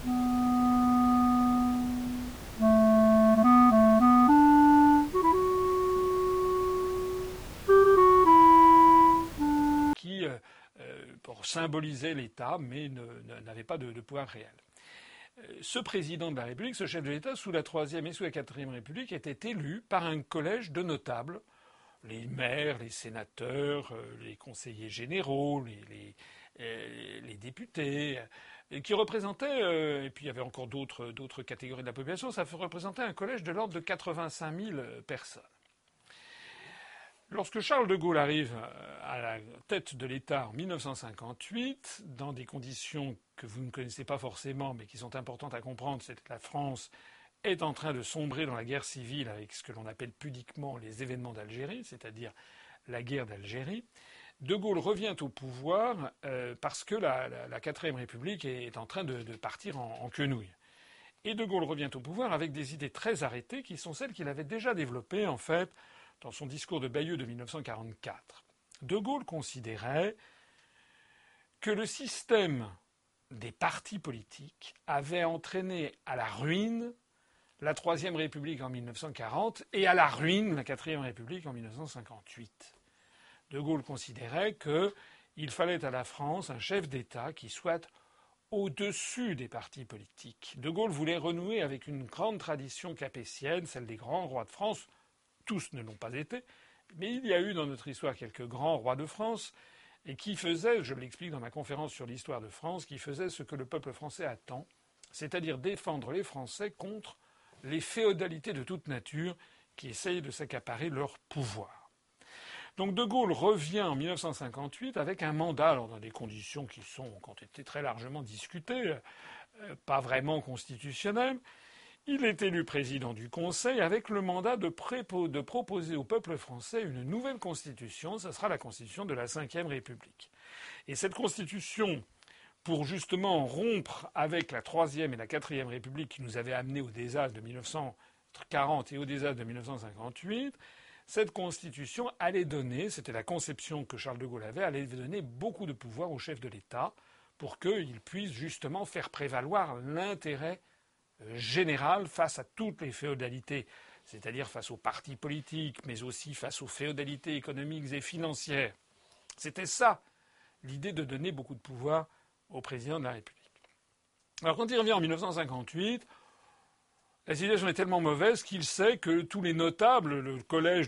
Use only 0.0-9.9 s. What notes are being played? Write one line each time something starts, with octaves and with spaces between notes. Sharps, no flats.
B3
A3
A3
B3
A3
B3
D4
F#4
E4
F#4
G4
G4
F#4
E4
D4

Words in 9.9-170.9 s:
qui, euh, euh, pour symboliser l'État, mais n'avait pas de, pouvoir réel. Euh, ce président de la République, ce chef de l'État, sous la Troisième et sous la Quatrième République, était élu par un collège de notables, les maires, les sénateurs, les conseillers généraux, les, les, députés, qui représentaient, et puis il y avait encore d'autres catégories de la population, ça représentait un collège de l'ordre de 85 000 personnes. Lorsque Charles de Gaulle arrive euh, à la tête de l'État en 1958, dans des conditions que vous ne connaissez pas forcément, mais qui sont importantes à comprendre, c'est que la France est en train de sombrer dans la guerre civile avec ce que l'on appelle pudiquement les événements d'Algérie, c'est-à-dire la guerre d'Algérie. De Gaulle revient au pouvoir euh, parce que la, quatrième République est en train de, partir en, en quenouille. Et De Gaulle revient au pouvoir avec des idées très arrêtées qui sont celles qu'il avait déjà développées en fait dans son discours de Bayeux de 1944. De Gaulle considérait que le système des partis politiques avait entraîné à la ruine la Troisième République en 1940 et à la ruine la Quatrième République en 1958. De Gaulle considérait qu'il fallait à la France un chef d'État qui soit au-dessus des partis politiques. De Gaulle voulait renouer avec une grande tradition capétienne, celle des grands rois de France, tous ne l'ont pas été, mais il y a eu dans notre histoire quelques grands rois de France et qui faisaient, je l'explique dans ma conférence sur l'histoire de France, qui faisaient ce que le peuple français attend, c'est-à-dire défendre les Français contre les féodalités de toute nature qui essayent de s'accaparer leur pouvoir. Donc De Gaulle revient en 1958 avec un mandat, alors dans des conditions qui sont, ont été très largement discutées, euh, pas vraiment constitutionnelles, il est élu président du Conseil avec le mandat de, proposer au peuple français une nouvelle constitution. Ce sera la constitution de la Ve République. Et cette constitution, pour justement rompre avec la Troisième et la Quatrième République qui nous avaient amenés au désastre de 1940 et au désastre de 1958, cette constitution allait donner, c'était la conception que Charles de Gaulle avait, allait donner beaucoup de pouvoir au chef de l'État pour qu'il puisse justement faire prévaloir l'intérêt générale face à toutes les féodalités, c'est-à-dire face aux partis politiques, mais aussi face aux féodalités économiques et financières. C'était ça, l'idée de donner beaucoup de pouvoir au président de la République. Alors quand il revient en 1958, la situation est tellement mauvaise qu'il sait que tous les notables, le collège